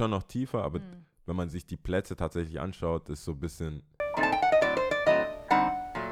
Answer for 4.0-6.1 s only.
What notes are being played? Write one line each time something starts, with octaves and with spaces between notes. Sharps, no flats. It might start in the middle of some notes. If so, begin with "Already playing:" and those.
Already playing: D5
A#2 A3 C4 D#4
A5
G5
F#5
D#5
A2 F#3 C4 D5
C5
D5
A2 F#3 A3 C4 D#5
D3 G3 C4 D#4 F#5
A#2 F#3 A3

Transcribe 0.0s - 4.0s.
schon noch tiefer, aber Mhm. wenn man sich die Plätze tatsächlich anschaut, ist so ein bisschen,